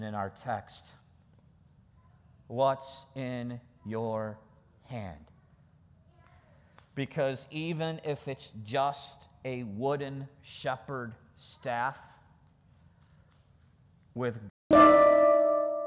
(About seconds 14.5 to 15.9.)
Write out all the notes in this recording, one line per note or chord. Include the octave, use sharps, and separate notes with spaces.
D#4 D5 E5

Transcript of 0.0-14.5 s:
in our text What's in your hand? Because even if it's just a wooden shepherd staff with